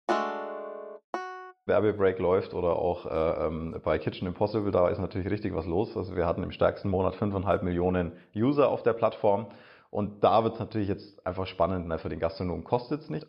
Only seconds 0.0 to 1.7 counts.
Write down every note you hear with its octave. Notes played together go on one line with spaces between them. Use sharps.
G#3 A3 D4 F#4
F#4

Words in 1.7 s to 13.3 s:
Werbebreak läuft oder auch äh, ähm, bei Kitchen Impossible, da ist natürlich richtig was los. Also wir hatten im stärksten Monat 5,5 Millionen User auf der Plattform. Und da wird es natürlich jetzt einfach spannend, ne? für den Gastronomen kostet es nicht.